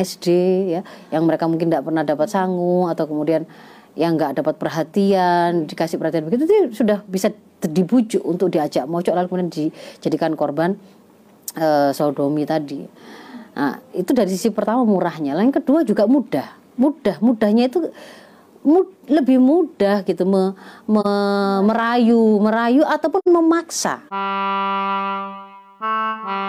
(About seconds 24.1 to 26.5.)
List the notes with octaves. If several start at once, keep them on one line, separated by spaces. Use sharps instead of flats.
G3
A3
G3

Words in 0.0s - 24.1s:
SD ya yang mereka mungkin tidak pernah dapat sangu atau kemudian yang nggak dapat perhatian dikasih perhatian begitu itu sudah bisa dibujuk untuk diajak mojok lalu kemudian dijadikan korban uh, sodomi tadi. Nah, itu dari sisi pertama murahnya. Lain kedua juga mudah. Mudah, mudahnya itu mud, lebih mudah gitu me, me, merayu, merayu ataupun memaksa